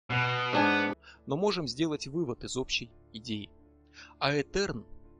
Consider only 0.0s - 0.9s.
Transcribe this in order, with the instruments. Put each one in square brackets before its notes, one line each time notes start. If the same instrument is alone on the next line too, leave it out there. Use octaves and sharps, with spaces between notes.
[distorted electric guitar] B2
[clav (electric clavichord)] G#2 D4 G#5 [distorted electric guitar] B3